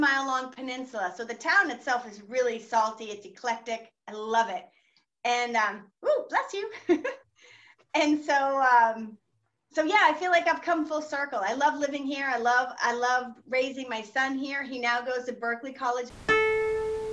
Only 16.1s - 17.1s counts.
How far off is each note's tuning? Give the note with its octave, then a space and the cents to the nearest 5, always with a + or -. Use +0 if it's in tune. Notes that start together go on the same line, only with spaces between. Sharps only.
A4 -10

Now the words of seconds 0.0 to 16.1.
mile long peninsula. So the town itself is really salty. It's eclectic. I love it. And um, ooh, bless you. and so um, so yeah i feel like i've come full circle. I love living here. I love i love raising my son here. He now goes to berklee college